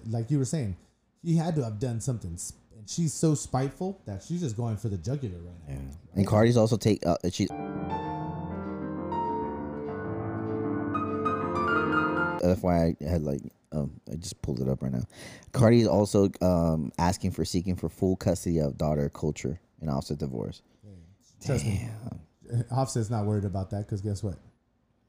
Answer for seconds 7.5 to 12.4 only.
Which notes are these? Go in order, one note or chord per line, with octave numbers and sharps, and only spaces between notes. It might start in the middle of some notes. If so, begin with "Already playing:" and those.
Already playing: D#2 D3 G5
G3
F1
D#3 A5
D#2
F1
F1
G3
D#3
C4
F2
A3 A#5
D3
D2
D2
D3
G2
A1
A1
A3
D3
G2
G2
A3 D#6
D3
C4 D#6
F2
A3 D6
F6
D#3 D#6
C4
F6
D#6
F2
F3 F6